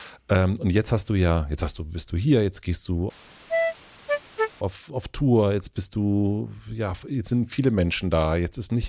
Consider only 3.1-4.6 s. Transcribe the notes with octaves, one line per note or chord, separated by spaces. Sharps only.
E5
D5
A4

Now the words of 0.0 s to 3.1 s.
ähm, und jetzt hast du ja, jetzt hast du, bist du hier, jetzt gehst du